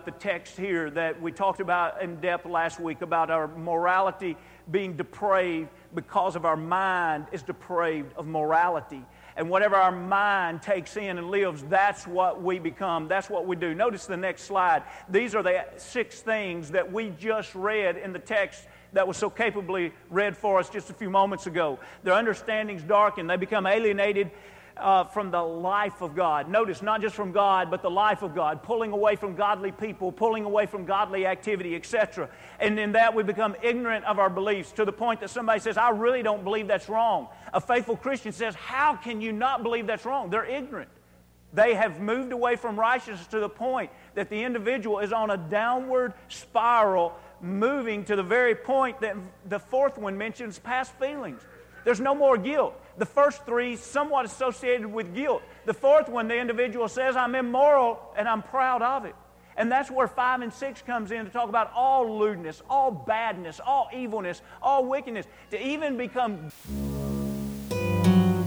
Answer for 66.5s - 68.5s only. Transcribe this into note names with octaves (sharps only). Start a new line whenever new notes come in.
C#2
G2 F3 B4
F#3